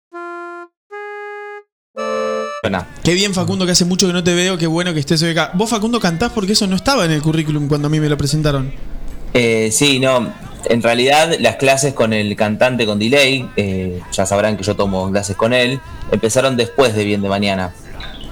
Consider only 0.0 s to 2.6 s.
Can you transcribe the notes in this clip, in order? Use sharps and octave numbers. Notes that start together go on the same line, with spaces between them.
F4
G#4
A3 C5 D5 E6